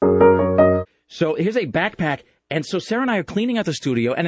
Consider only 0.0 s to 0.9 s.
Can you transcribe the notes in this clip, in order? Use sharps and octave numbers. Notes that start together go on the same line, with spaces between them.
F#2 G#4
F#2 A#4
F#2 C#5
F#2 D#5